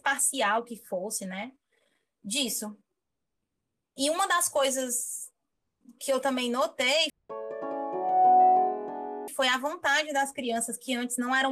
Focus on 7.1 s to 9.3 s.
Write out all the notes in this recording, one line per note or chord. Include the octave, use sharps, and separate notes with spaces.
A3 C#5
D5
C#4 E4
D5
F#3 D5
F#5
B3 D4 F#5
E5
G#3 D5
D4 G#4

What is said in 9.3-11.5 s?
foi a vontade das crianças que antes não eram